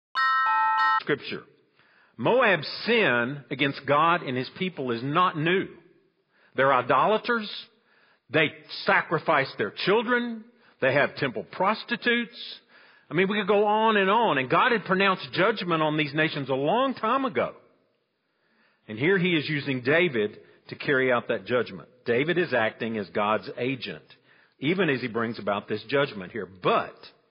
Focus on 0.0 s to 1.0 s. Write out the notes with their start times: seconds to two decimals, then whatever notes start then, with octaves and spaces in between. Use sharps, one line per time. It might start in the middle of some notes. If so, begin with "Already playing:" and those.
0.15 C6 E6 G6 A#6
0.46 A5
0.78 C6 E6 G6 A#6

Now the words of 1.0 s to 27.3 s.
scripture. Moab's sin against God and his people is not new. They're idolaters. They sacrifice their children. They have temple prostitutes. I mean, we could go on and on. And God had pronounced judgment on these nations a long time ago. And here he is using David to carry out that judgment. David is acting as God's agent, even as he brings about this judgment here. But,